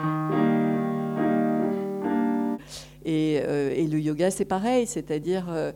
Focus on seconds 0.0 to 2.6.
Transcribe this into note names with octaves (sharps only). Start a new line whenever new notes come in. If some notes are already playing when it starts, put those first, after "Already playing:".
Already playing: D#3
G3 A#3 D#4
D#3
G3 A#3 D#4
G3
A#3 D4